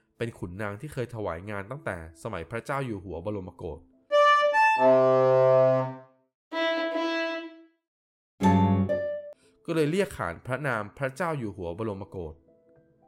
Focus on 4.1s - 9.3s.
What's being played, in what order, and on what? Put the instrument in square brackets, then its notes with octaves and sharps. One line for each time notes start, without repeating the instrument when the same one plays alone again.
[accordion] D5
A5
C3
[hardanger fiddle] E4
E4
[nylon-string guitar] G2 C#3 F#3 G3 G4 A5
D5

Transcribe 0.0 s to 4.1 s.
เป็นขุนนางที่เคยถวายงานตั้งแต่สมัยพระเจ้าอยู่หัวบรมโกศ